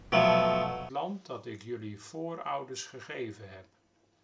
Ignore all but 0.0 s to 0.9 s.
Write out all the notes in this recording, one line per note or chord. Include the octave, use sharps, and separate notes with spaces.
B2 F3 F#3 A3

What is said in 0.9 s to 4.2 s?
land dat ik jullie voorouders gegeven heb.